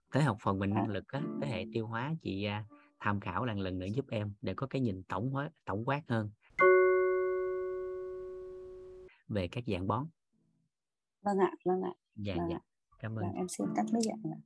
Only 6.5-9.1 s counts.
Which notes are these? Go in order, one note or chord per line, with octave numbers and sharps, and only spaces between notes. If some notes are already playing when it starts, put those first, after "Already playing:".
F#4 C#5 C#6 F#6 C7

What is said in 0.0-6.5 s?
Tới học phần mình năng Dạ. lực á tới hệ tiêu hóa chị à, tham khảo lần lần nữa giúp em để có cái nhìn tổng hóa tổng quát hơn